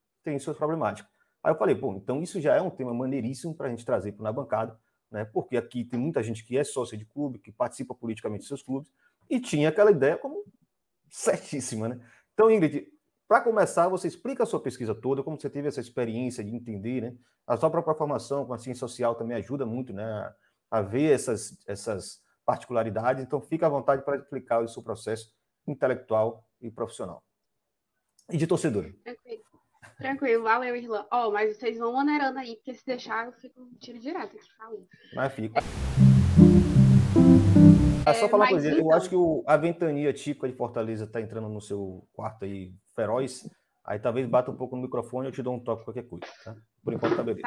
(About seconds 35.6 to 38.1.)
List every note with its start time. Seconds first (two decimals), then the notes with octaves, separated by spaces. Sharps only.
35.77 C2
35.97 C3 G3
36.17 F2
36.37 E3 G3 D4 F4
36.56 C2
36.76 C3 G3
36.96 G2
37.16 F3 C4 E4
37.36 G2
37.56 E3 G3 D4
37.76 C2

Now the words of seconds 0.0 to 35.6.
tem suas problemáticas. Aí eu falei, pô, então isso já é um tema maneiríssimo para a gente trazer para na bancada, né? Porque aqui tem muita gente que é sócia de clube, que participa politicamente dos seus clubes, e tinha aquela ideia como certíssima, né? Então, Ingrid, para começar, você explica a sua pesquisa toda, como você teve essa experiência de entender, né? A sua própria formação com a ciência social também ajuda muito, né? A ver essas, essas particularidades. Então, fica à vontade para explicar o seu processo intelectual e profissional. E de torcedor. Tranquilo. Tranquilo, valeu, Irlan. Ó, oh, mas vocês vão maneirando aí, porque se deixar, eu fico tiro direto aqui falando. Mas fica.